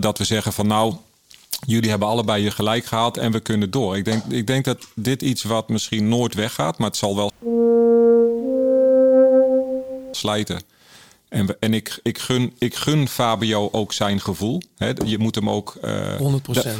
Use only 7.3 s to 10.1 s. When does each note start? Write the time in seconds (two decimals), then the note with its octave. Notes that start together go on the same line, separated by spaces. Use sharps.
7.45 A#3
8.42 C4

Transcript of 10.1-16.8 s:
slijten. En, we, en ik, ik, gun, ik gun Fabio ook zijn gevoel. Hè, je moet hem ook eh, 100%, da- ja.